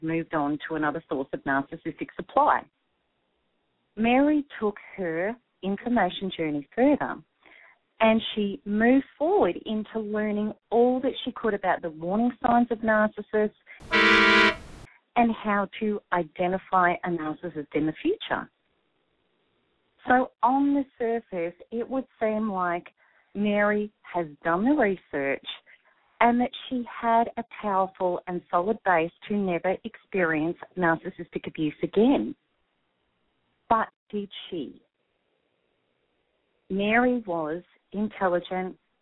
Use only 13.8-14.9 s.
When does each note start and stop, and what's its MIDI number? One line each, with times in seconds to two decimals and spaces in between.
13.92 14.48 56
13.92 14.48 57
13.92 14.48 64
13.92 14.48 67
13.92 14.48 69
13.92 14.48 70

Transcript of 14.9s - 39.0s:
and how to identify a narcissist in the future. So, on the surface, it would seem like Mary has done the research and that she had a powerful and solid base to never experience narcissistic abuse again. But did she? Mary was intelligent,